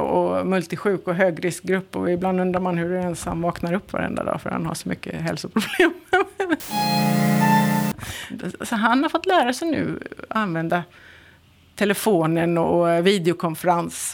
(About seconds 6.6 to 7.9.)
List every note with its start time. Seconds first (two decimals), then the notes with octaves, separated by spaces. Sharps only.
6.72 D3 F3 G#3 G#5
7.41 A5